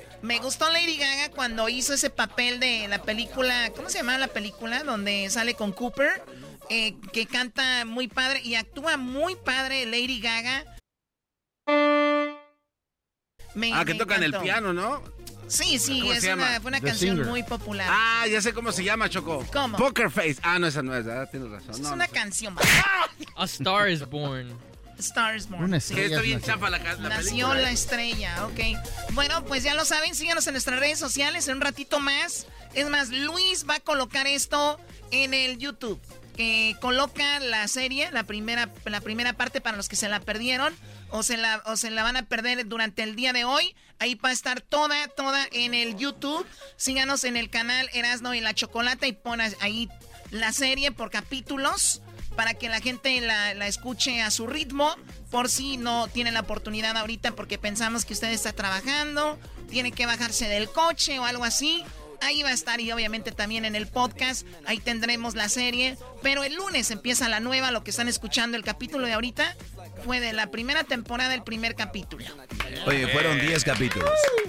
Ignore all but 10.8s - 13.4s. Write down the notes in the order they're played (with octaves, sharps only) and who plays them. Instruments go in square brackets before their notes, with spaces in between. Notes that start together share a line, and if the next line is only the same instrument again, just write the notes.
[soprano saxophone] D4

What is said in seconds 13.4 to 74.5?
Me, Ah, que me tocan el piano, ¿no? Sí, sí, ¿Cómo es una, fue una The canción Singer. muy popular. Ah, ya sé cómo se llama, Choco. ¿Cómo? Poker Face. Ah, no, esa no es, ah, tienes razón. es No, una no. canción. A Star is Born. Star is Born. Una sí. estrella Que está bien chafa la ca- la Nació la estrella, ok. Bueno, pues ya lo saben, síganos en nuestras redes sociales en un ratito más. Es más, Luis va a colocar esto en el YouTube. Que coloca la serie, la primera, la primera parte para los que se la perdieron o se la, o se la van a perder durante el día de hoy. Ahí va a estar toda, toda en el YouTube. Síganos en el canal Erasno y la Chocolata y pon ahí la serie por capítulos para que la gente la, la escuche a su ritmo, por si no tiene la oportunidad ahorita porque pensamos que usted está trabajando, tiene que bajarse del coche o algo así. Ahí va a estar y obviamente también en el podcast, ahí tendremos la serie, pero el lunes empieza la nueva, lo que están escuchando el capítulo de ahorita fue de la primera temporada, el primer capítulo. Oye, fueron 10 capítulos.